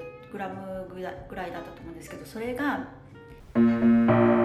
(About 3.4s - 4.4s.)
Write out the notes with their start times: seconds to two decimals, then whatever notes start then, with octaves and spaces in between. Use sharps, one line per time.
3.55 A#2
3.82 A#2
4.08 A#1